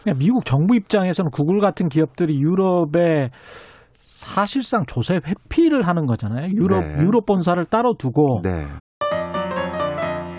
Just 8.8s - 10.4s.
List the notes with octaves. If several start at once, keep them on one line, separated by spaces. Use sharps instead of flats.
D5
F2 D#5
F#3 D5
C5
F2 C#5
D#5
D3 D5
E5
F2 D#5